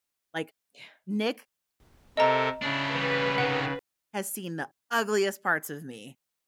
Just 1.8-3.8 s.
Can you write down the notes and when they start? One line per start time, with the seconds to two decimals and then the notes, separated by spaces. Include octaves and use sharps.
2.17 C3 A4 A#4 D#5 A#5
2.62 C#3 D4 E4
2.95 E3 G3 B4
3.38 C3 D#3 F#5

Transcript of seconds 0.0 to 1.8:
Like, Yeah. Nick